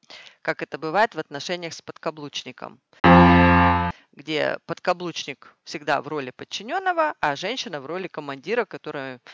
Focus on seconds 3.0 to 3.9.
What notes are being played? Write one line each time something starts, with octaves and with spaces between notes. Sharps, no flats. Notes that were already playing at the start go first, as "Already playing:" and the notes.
F2 F3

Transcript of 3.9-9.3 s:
где подкаблучник всегда в роли подчиненного, а женщина в роли командира, которая